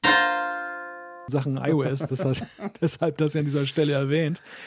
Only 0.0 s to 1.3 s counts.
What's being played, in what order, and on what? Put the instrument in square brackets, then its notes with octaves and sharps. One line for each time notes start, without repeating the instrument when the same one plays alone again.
[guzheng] F4 C5 A#5 C6